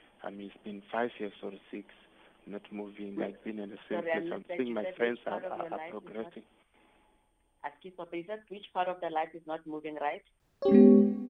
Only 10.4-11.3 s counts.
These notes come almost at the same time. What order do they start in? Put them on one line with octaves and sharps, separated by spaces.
C#5 G4 C#4 G#3 B3